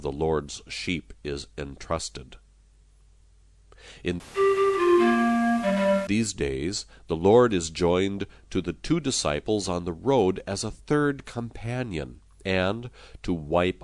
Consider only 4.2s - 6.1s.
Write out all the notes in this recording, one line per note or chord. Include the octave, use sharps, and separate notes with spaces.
G4
G4
G4
F4
A#3
G3
G3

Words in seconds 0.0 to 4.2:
the Lord's sheep is entrusted. In